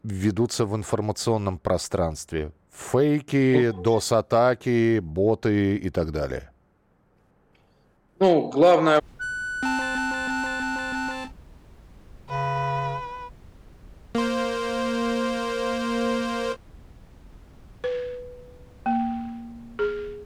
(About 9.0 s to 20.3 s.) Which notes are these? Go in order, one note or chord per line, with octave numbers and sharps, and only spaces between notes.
F#6
C4 A5
C#3 B4
A#3 C5
B4
A#3
G#4